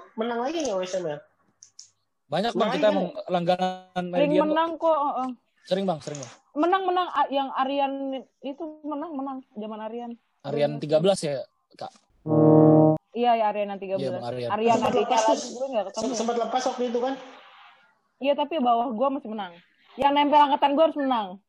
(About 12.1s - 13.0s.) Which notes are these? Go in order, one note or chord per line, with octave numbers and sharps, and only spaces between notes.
A#2 D3 D#3